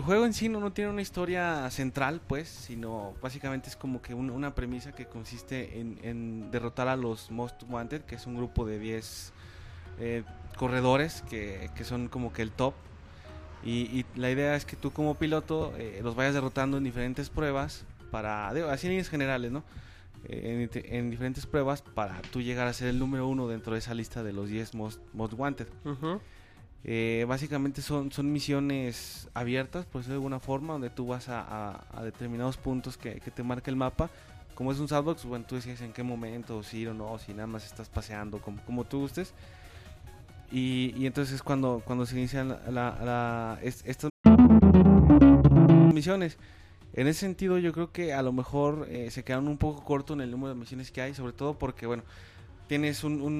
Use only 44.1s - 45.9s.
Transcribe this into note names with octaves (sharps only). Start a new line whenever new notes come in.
E2 A3
B3
E2
A3
E2 G3
F#3
E2
G3
C#2
D4
C#2
C#4
C#3
D3
C#3
E3
E3